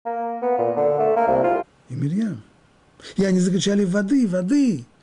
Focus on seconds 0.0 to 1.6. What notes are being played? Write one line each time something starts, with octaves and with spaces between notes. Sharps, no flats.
A#3
B3
A#2
D3
A3
A#3
C2
F4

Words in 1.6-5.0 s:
и Мирьям. И они закричали «воды, воды!»